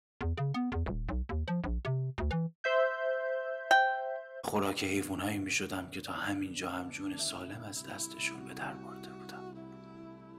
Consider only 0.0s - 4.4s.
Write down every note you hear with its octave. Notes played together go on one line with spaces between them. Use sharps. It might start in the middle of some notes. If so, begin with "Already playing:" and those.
E2
C#3
B3
E2
D#1
B1
D#2
F3
A#1
C3
D2
E3
C5 E5 G6
G5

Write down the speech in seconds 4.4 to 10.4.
خوراک حیوانایی می شدم که تا همینجا هم جون سالم از دستشون به در برده بودم.